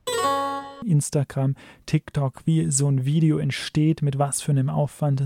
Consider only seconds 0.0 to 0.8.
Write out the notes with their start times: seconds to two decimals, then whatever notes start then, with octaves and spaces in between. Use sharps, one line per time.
0.07 B4
0.13 A#4
0.18 F#4
0.23 C#4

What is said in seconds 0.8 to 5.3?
Instagram, TikTok, wie so ein Video entsteht, mit was für einem Aufwand.